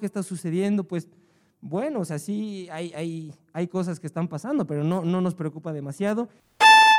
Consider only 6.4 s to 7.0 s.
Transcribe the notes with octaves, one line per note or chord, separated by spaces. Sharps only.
A5